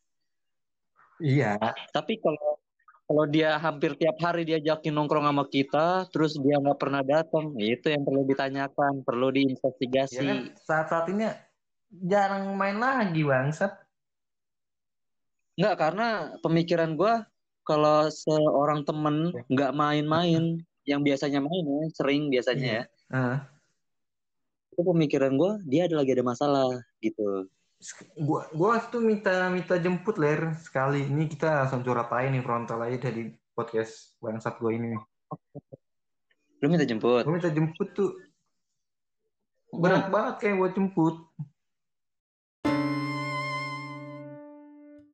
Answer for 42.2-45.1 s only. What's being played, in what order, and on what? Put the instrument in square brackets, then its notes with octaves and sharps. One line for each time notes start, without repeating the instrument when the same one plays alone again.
[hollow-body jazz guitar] C#3 C#4 A4 [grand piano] D4 [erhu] C6